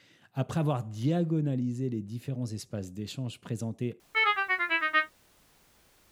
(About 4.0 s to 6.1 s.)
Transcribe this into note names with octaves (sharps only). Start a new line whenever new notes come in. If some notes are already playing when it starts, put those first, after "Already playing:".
A4
G#4
G4
F#4
F4
E4
D#4
D#4